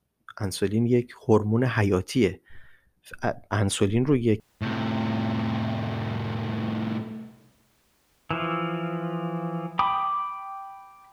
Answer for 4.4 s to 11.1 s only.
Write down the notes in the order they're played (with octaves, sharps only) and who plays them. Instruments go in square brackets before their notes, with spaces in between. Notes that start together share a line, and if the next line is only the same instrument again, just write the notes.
[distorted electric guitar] A2 C3
[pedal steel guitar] E3 F3
G5 B5 D6 D#6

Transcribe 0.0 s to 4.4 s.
انسولین یک هورمون حیاتیه. انسولین رو یک